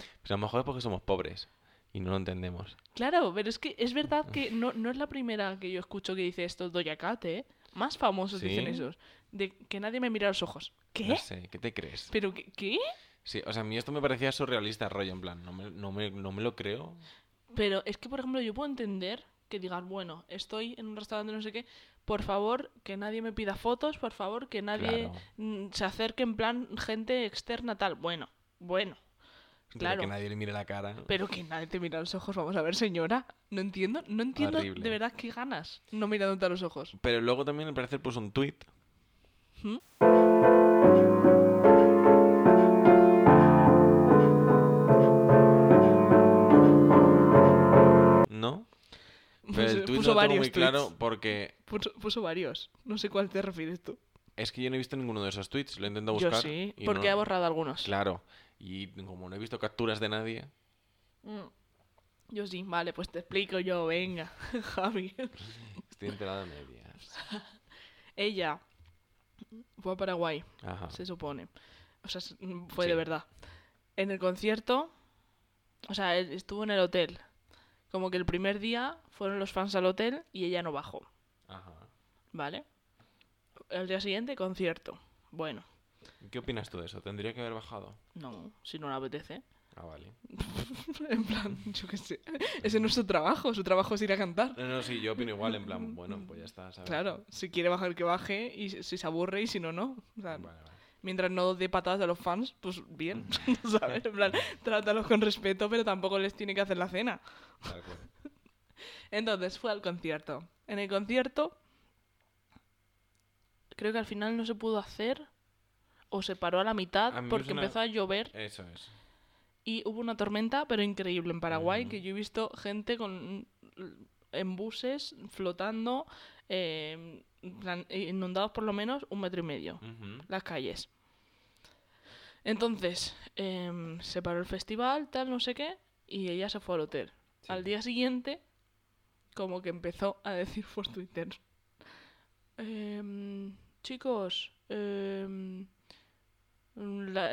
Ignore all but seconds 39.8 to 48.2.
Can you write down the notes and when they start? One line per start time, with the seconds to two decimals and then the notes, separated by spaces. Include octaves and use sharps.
40.01 F3 A3 F4 B4
40.42 F3 A3 F4 B4
40.82 G#2 F#3 C#4
41.23 G#2 F#3 C#4
41.64 G#3 C#4 F4 A4
42.04 G#3 C#4 F4 A4
42.45 F#3 A3 F4
42.85 F#3 A3 F4
43.26 F2 D3 F3 A3
43.66 F2 D3 F3 A3
44.07 D3 G#3 B3
44.48 D3 G#3 B3
44.88 C#3 F3 A3
45.29 C#3 F3 A3
45.70 G#2 F#3 A3
46.10 G#2 F#3 A3
46.50 F#2 D3 F3 G#3 D4
46.91 F#2 D3 F3 G#3 D4
47.31 F#2 C#3 F3 A3
47.73 F#2 C#3 F3 A3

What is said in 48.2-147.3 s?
¿no? Pero Puso- el tweet puso no varios muy claro porque Puso, puso varios. No sé cuál te refieres tú. es que yo no he visto ninguno de esos tweets, lo he intentado Yo buscar. sí, y porque no- ha borrado algunos. Claro, y como no he visto capturas de nadie, Mm. Yo sí, vale, pues te explico yo, venga, Javi. estoy enterado de medias. Ella fue a Paraguay, Ajá. se supone. O sea, mm, fue de verdad. En el concierto, o sea, él estuvo en el hotel. Como que el primer día fueron los fans al hotel y ella no bajó, Ajá. ¿vale? El día siguiente, concierto. Bueno, ¿Qué opinas tú de eso? ¿Tendría que haber bajado? no, si no le apetece. Ah, vale. en plan, yo qué sé. Ese no es su trabajo, su trabajo es ir a cantar. No, no, sí, yo opino igual, en plan, bueno, pues ya está, ¿sabes? Claro, si quiere bajar que baje y si se aburre y si no, no. O sea, Vale, vale. mientras no dé patadas a los fans, pues bien, ¿sabes? En plan, trátalos con respeto, pero tampoco les tiene que hacer la cena. Tal cual. Entonces fue al concierto. En el concierto, creo que al final no se pudo hacer o se paró a la mitad A porque empezó a llover Eso es. y hubo una tormenta, pero increíble en Paraguay, Ujú. que yo he visto gente con en buses flotando, eh, plan, inundados por lo menos un metro y medio las calles. Entonces, em, se paró el festival, tal, no sé qué, y ella se fue al hotel. Sí. Al día siguiente, como que empezó a decir por Twitter, em, chicos, em, la-